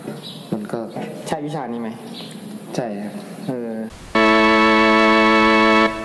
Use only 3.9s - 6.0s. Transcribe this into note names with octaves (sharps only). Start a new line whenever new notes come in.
A3 E4 C#5